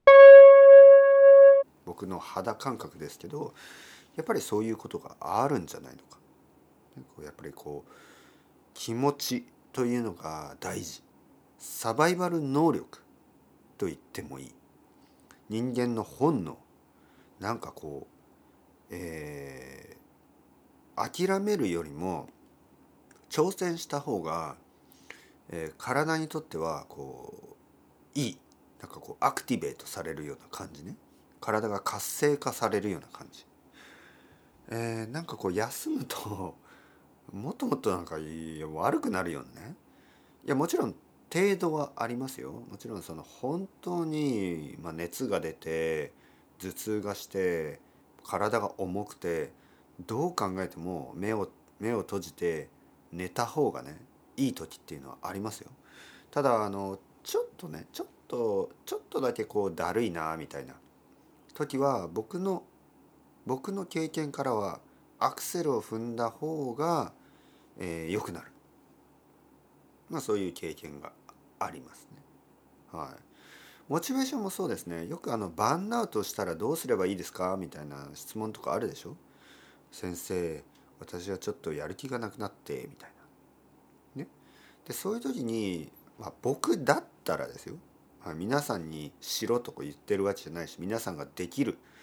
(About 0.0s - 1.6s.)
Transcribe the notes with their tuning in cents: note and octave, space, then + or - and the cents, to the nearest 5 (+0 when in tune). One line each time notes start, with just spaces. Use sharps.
C#5 -10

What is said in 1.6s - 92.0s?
僕の肌感覚ですけどやっぱりそういうことがあるんじゃないのか。やっぱりこう気持ちというのが大事。サバイバル能力と言ってもいい。人間の本能。なんかこうえー、諦めるよりも挑戦した方がえー、体にとってはこういいなんかこうアクティベートされるような感じね。体が活性化されるような感じ、えー、なんかこう休むともっともっとなんか悪くなるよね。いやもちろん程度はありますよ。もちろんその本当に、まあ、熱が出て頭痛がして体が重くてどう考えても目を目を閉じて寝た方がねいい時っていうのはありますよ。ただあのちょっとねちょっとちょっとだけこうだるいなみたいな時は僕の僕の経験からはアクセルを踏んだ方が、えー、良くなる。まあそういう経験がありますね。はい。モチベーションもそうですね。よくあのバンアウトしたらどうすればいいですか？みたいな質問とかあるでしょ？先生、私はちょっとやる気がなくなってみたいな。でそういう時に、まあ、僕だったらですよ、まあ、皆さんにしろとか言ってるわけじゃないし皆さんができる